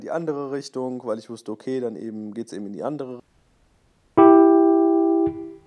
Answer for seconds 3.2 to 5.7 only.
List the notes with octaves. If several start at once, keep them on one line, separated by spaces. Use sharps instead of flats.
E4 G4